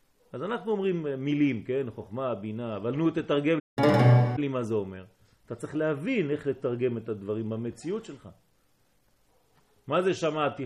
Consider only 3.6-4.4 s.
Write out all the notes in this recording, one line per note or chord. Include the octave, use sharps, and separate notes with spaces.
C#3
D3
G2
C#3
B2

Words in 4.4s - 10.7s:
לי מה זה אומר. אתה צריך להבין איך לתרגם את הדברים במציאות שלך. מה זה שמעתי